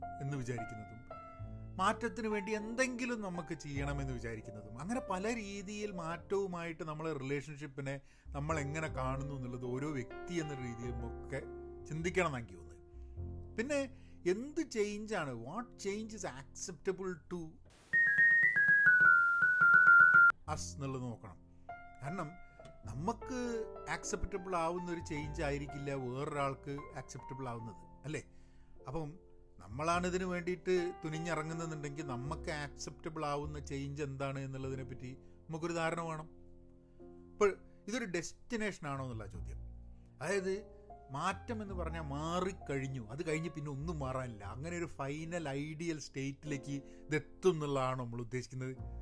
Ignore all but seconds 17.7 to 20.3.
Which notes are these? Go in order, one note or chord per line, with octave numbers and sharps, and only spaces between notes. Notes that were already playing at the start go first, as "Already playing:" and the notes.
A#6
G#6
A#6
A#6
B6
G#6
G#6
F#6
F#6
F6
F#6
F6
F#6
F6
F#6
F6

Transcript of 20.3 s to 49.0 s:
us എന്നുള്ളത് നോക്കണം. കാരണം നമുക്ക് ആക്സെപ്റ്റബിൾ ആവുന്ന ഒരു ചേഞ്ച് ആയിരിക്കില്ല വേറൊരാൾക്ക് ആക്സെപ്റ്റബിൾ ആവുന്നത് അല്ലേ? അപ്പം നമ്മളാണ് ഇതിന് വേണ്ടിയിട്ട് തുനിഞ്ഞിറങ്ങുന്നുണ്ടെങ്കിൽ നമുക്ക് ആക്സെപ്റ്റബിൾ ആവുന്ന ചേഞ്ച് എന്താണ് എന്നുള്ളതിനെ പറ്റി നമുക്കൊരു ധാരണ വേണം. ഇപ്പോൾ ഇതൊരു ഡെസ്റ്റിനേഷൻ ആണോ എന്നുള്ള ചോദ്യം. അതായത് മാറ്റം എന്ന് പറഞ്ഞാൽ മാറിക്കഴിഞ്ഞു. അത് കഴിഞ്ഞ് പിന്നെ ഒന്നും മാറാനില്ല. അങ്ങനെ ഒരു ഫൈനൽ ഐഡിയൽ സ്റ്റേറ്റിലേക്ക് ഇതെത്തും എന്നുള്ളതാണോ നമ്മൾ ഉദ്ദേശിക്കുന്നത്.